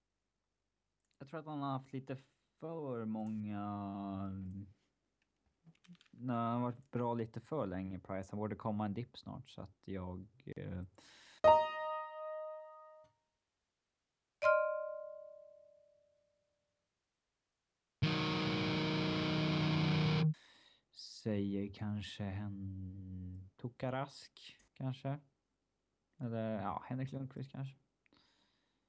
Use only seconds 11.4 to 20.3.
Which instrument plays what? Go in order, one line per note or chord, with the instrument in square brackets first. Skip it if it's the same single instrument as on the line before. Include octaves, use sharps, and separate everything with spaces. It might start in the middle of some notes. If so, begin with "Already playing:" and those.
[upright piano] D#5 A#5
[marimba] D5 D#5 C6 F6
[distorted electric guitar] D#3 F#3